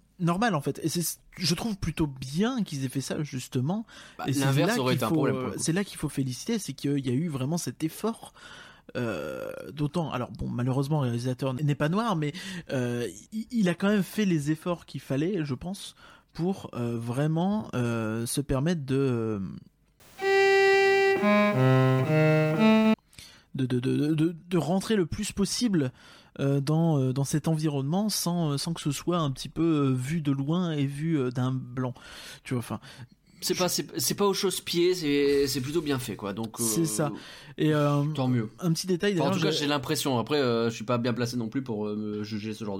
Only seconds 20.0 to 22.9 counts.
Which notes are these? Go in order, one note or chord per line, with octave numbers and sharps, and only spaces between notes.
G4
G#3
C3
D#3
A3